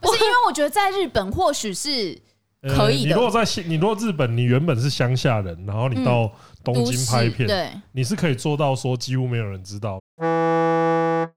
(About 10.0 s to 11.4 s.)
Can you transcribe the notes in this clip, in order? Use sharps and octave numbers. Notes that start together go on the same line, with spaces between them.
E3